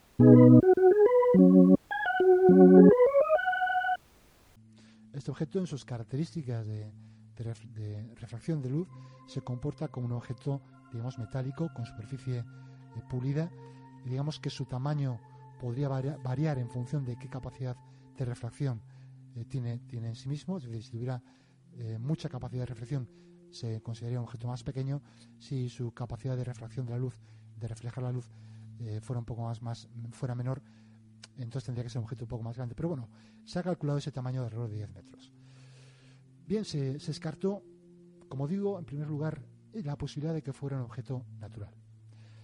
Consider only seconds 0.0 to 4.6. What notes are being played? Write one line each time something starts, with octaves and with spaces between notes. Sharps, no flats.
B2 B3 D#4 G#4
B4
F#4
F#4
G#4
B4
F#3 C#4
G#5
F#5
F#4
F#3 C#4
G#4
B4
C#5
D#5
F#5